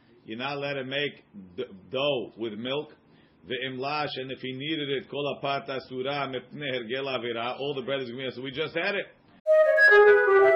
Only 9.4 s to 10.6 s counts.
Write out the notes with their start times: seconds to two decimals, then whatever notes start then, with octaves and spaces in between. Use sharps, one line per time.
9.48 D#5
9.65 C#5
9.77 G#6
9.90 G#4
10.06 B4
10.26 G4
10.40 E5